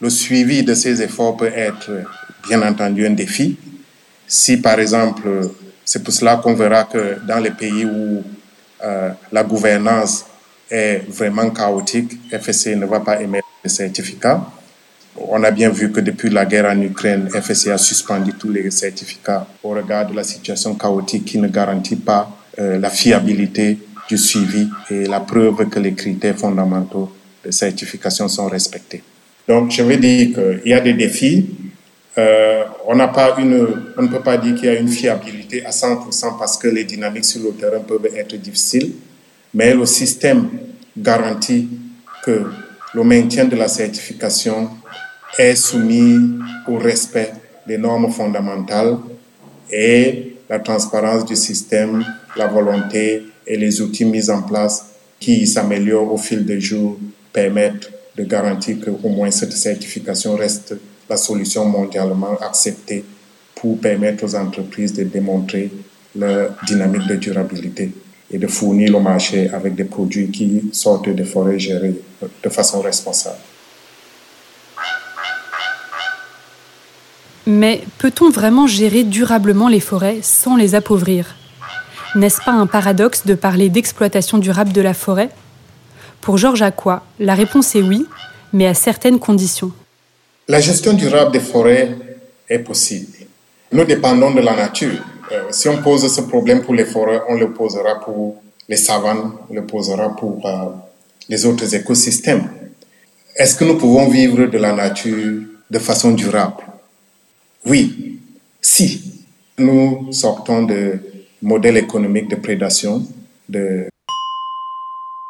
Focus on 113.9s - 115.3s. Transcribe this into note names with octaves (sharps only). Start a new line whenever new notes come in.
C6